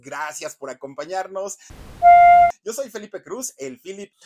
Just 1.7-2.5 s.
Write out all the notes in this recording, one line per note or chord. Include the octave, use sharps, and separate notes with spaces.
F5